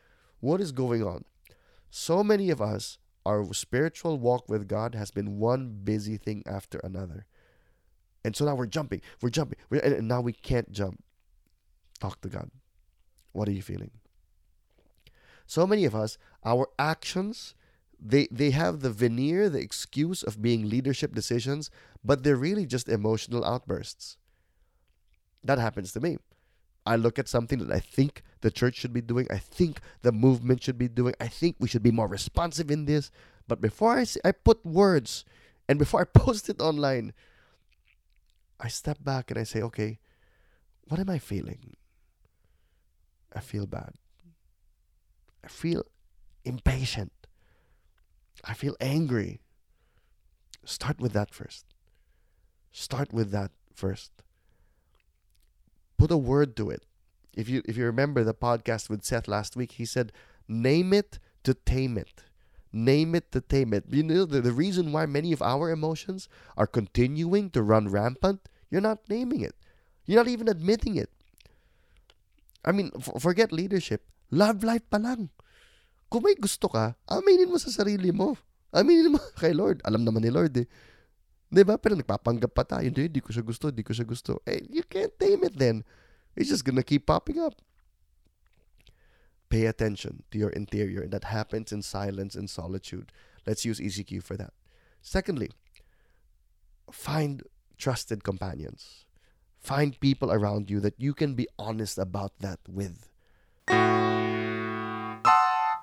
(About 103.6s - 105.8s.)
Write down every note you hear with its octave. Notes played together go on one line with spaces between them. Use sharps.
A2 F#4 A#6
F#5 A5 C6 D#6 E6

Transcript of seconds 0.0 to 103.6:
What is going on? So many of us, our spiritual walk with God has been one busy thing after another. And so now we're jumping, we're jumping, we're, and now we can't jump. Talk to God. What are you feeling? So many of us, our actions, they, they have the veneer, the excuse of being leadership decisions, but they're really just emotional outbursts. That happens to me. I look at something that I think the church should be doing, I think the movement should be doing, I think we should be more responsive in this. But before I, say, I put words and before I post it online, I step back and I say, okay, what am I feeling? I feel bad. I feel impatient. I feel angry. Start with that first. Start with that first. Put a word to it. If you if you remember the podcast with Seth last week, he said, "Name it to tame it." Name it to tame it. You know the, the reason why many of our emotions are continuing to run rampant. You're not naming it. You're not even admitting it. I mean, f- forget leadership. Love life pa lang. Kung may gusto ka, aminin mo sa sarili mo. Aminin mo kay Lord. Alam naman ni Lord eh. Di ba? Pero nagpapanggap pa tayo. Hindi, hindi ko siya gusto, hindi ko siya gusto. Eh, you can't tame it then. It's just gonna keep popping up. Pay attention to your interior. And that happens in silence and solitude. Let's use ECQ for that. Secondly, find trusted companions. Find people around you that you can be honest about that with.